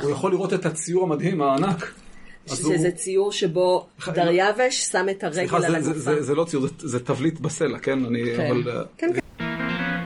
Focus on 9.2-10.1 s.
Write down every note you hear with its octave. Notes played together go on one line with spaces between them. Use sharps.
E3 A#3
A#3 C4
F3
B3 C#4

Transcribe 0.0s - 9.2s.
הוא יכול לראות את הציור המדהים, הענק. שזה הוא- זה ציור שבו דריווש שם את הרגל סליחה, על זה, זה, הגופה. זה, זה לא ציור, זה, זה תבליט בסלע, כן? אני, כן. אבל אה, כן, כן.